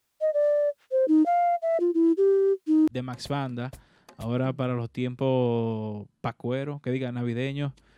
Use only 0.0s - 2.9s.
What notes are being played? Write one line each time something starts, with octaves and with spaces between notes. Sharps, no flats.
D#5
D5
C5
D#4
F5
E5
F4
E4
G4
D#4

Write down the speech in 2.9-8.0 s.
de Max Banda. Ahora para los tiempos pacueros, que digan navideños,